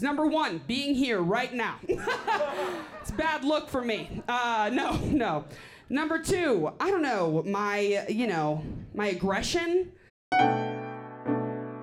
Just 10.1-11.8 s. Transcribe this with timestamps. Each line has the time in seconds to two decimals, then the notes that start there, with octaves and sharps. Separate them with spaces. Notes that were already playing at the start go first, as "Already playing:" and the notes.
10.32 F#5
10.39 B2 A3 D4 G5
11.26 B2 A3 D4